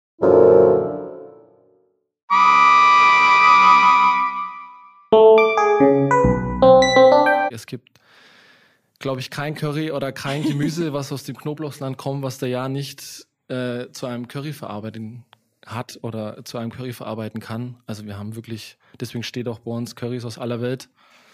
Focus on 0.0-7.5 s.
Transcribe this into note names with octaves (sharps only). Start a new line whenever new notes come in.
F#2 A#2 D3 F3 E4
B5 D6 D#6
A3
D6
G#4
C#3
B4
B1
C4
B6
C4
D4
G5